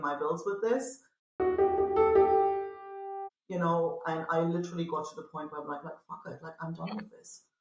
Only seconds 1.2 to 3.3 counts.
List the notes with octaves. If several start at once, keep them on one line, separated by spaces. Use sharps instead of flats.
F#4
G4
G4
A4
G4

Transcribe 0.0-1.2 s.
my bills with this,